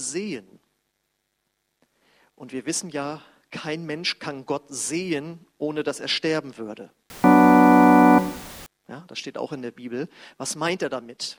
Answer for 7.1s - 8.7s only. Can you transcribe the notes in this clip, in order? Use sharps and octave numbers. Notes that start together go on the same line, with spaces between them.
F#3 B3 D4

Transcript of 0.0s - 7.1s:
sehen? Und wir wissen ja, kein Mensch kann Gott sehen, ohne dass er sterben würde.